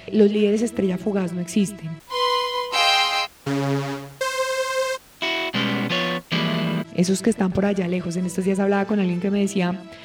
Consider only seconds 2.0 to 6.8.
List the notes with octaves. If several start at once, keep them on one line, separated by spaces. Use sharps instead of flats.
B4 B5 C6
G#4 D#5 F5 G5 C6 E6
C#3
C5
E4 F#4
B2 G3 G#3 B3 C#4
F3 B3 F4 C#5
E3 F3 G3 G#3 A#3 E4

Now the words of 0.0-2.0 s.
los líderes estrella fugaz no existen.